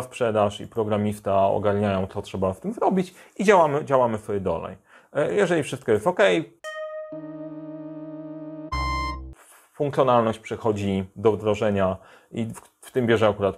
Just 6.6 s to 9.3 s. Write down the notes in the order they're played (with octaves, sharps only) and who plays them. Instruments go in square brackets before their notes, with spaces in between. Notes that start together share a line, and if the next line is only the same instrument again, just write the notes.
[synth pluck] D#5
[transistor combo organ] D#3 D4 D#4
[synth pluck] C2 [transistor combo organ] D#3 D4 A#5 [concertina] C6